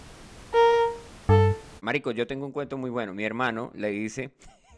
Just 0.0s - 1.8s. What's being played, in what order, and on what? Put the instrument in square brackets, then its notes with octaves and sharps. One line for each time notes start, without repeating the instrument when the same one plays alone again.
[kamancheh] A#4
[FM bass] G2 [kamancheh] A4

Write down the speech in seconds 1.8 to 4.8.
Marico, yo tengo un cuento muy bueno. Mi hermano le dice,